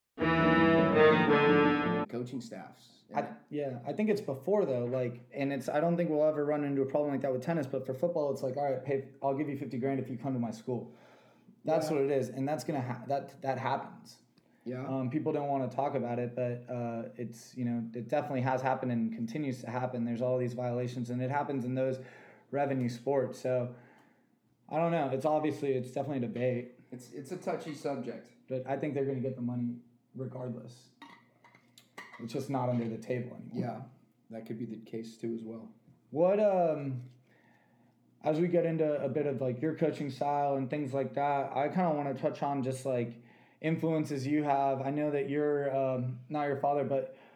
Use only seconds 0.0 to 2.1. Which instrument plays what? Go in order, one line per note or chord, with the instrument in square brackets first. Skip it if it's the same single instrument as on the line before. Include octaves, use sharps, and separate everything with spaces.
[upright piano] D#2 [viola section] E3
[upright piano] D#3 F#3 A#3 D4
G2
D3 F#3 A#3 C#4
[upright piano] A2 [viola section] D#3
[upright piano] F3 A#3 D4
[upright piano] A1 [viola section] D3
[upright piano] G#2 F3
B1
A2 F3 A3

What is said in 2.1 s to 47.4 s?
coaching staffs. I, yeah, I think it's before though. Like, and it's I don't think we'll ever run into a problem like that with tennis. But for football, it's like all right, pay. I'll give you fifty grand if you come to my school. That's yeah. what it is, and that's gonna ha- that that happens. Yeah. Um, people don't want to talk about it, but uh, it's you know it definitely has happened and continues to happen. There's all these violations, and it happens in those revenue sports. So I don't know. It's obviously it's definitely a debate. It's it's a touchy subject. But I think they're going to get the money regardless. It's just not under the table anymore. Yeah, that could be the case too as well. What um as we get into a bit of like your coaching style and things like that, I kind of want to touch on just like influences you have. I know that you're um, not your father, but